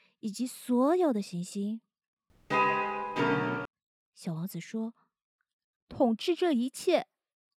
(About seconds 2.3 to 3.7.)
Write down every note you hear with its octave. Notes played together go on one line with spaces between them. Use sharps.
G#3 G4 B4 C5 F5 G#5
B2 D3 F#3 A3 C#4 A#4